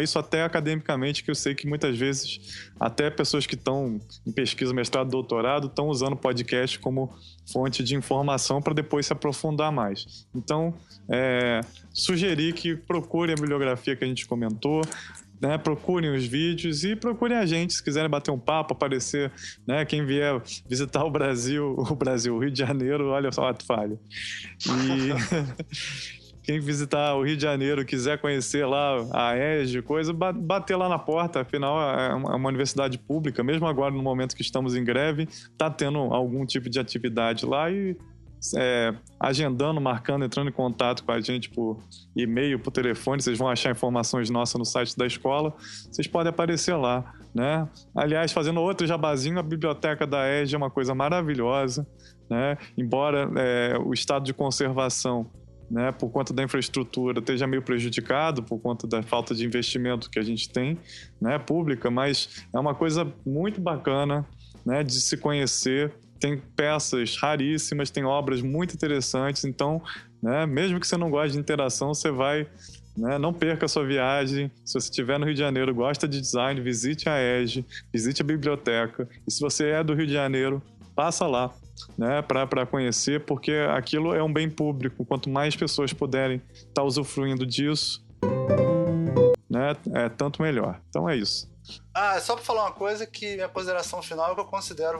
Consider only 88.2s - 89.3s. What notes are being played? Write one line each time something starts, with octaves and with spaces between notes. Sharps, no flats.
B4
C3 C5
C3 D5
C5
E3
E3
C3
B4